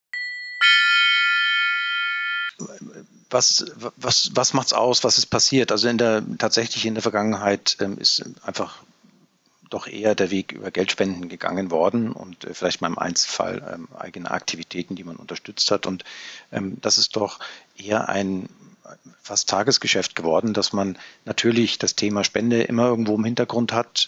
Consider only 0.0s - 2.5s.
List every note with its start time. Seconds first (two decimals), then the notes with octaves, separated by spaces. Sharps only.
0.13 B6
0.61 F6 A6 B6 C#7 D#7 G7